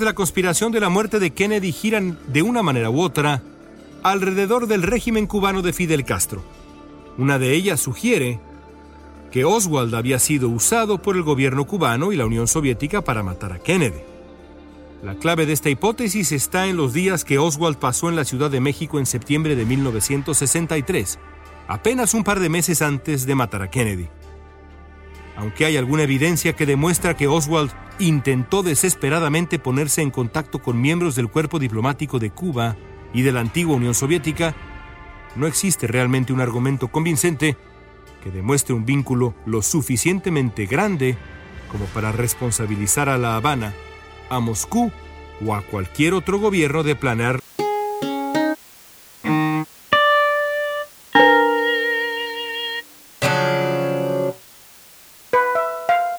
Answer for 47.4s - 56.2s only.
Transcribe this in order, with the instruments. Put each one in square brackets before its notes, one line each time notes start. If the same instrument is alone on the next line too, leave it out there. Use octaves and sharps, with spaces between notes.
[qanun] G#4
C#4
D#4
[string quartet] D#3
[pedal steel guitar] D5
[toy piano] D4 B4 [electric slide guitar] A#4
[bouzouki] C#3 F3 F#3 D4
[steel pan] B4
E5
F5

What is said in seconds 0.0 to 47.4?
de la conspiración de la muerte de Kennedy giran de una manera u otra alrededor del régimen cubano de Fidel Castro. Una de ellas sugiere que Oswald había sido usado por el gobierno cubano y la Unión Soviética para matar a Kennedy. La clave de esta hipótesis está en los días que Oswald pasó en la Ciudad de México en septiembre de 1963, apenas un par de meses antes de matar a Kennedy. Aunque hay alguna evidencia que demuestra que Oswald intentó desesperadamente ponerse en contacto con miembros del cuerpo diplomático de Cuba y de la antigua Unión Soviética, no existe realmente un argumento convincente que demuestre un vínculo lo suficientemente grande como para responsabilizar a La Habana, a Moscú o a cualquier otro gobierno de planear